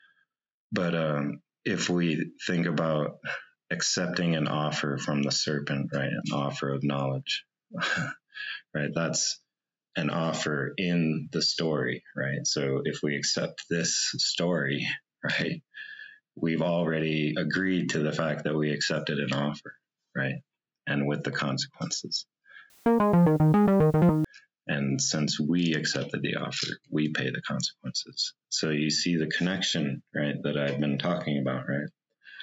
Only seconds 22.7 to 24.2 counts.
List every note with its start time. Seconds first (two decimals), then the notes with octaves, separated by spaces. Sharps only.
22.86 A#3
23.00 G#3
23.13 F3
23.26 D#3
23.40 D#3
23.54 G#3
23.68 G3
23.80 D#3
23.94 D#3
24.02 F3
24.09 D#3